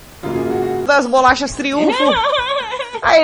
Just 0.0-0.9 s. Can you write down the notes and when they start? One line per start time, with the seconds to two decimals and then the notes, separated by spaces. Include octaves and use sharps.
0.23 G#1 F#2 C#3 F#3 A#3 F4
0.36 G#4
0.50 F#4
0.62 F#4